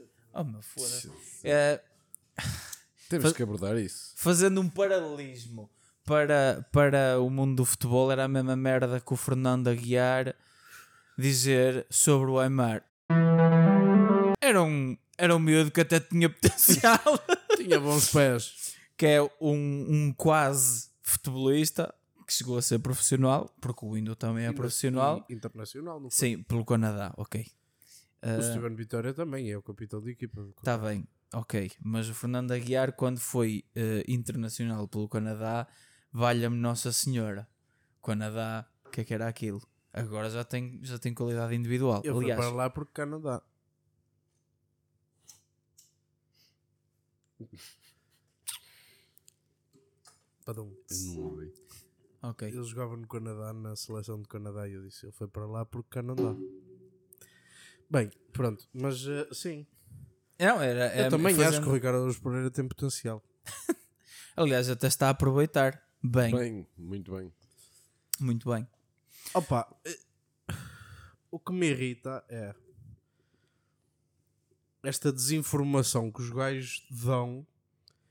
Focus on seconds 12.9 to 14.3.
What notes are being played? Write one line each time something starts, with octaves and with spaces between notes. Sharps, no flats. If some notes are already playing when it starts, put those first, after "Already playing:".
E3
E3
E3
G3
A3
G3